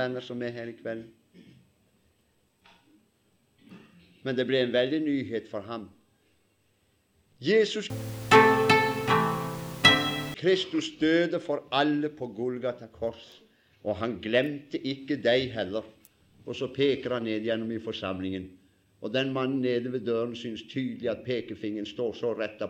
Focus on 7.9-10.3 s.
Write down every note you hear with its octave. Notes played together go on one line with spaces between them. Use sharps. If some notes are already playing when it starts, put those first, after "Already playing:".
Already playing: A2 C4
C3 A3 C4 A4
A4
C3 E3 A3 C4
D3 C4 E5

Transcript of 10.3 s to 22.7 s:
Kristus døde for alle på Golgata kors, og han glemte ikke deg heller. Og så peker han ned gjennom i forsamlingen, og den mannen nede ved døren syns tydelig at pekefingeren står så retta